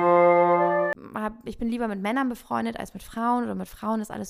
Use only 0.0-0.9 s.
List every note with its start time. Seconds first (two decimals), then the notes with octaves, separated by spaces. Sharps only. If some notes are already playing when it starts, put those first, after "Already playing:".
Already playing: F3 C5
0.47 C5
0.57 D5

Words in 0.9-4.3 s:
hab, ich bin lieber mit Männern befreundet als mit Frauen oder mit Frauen ist alles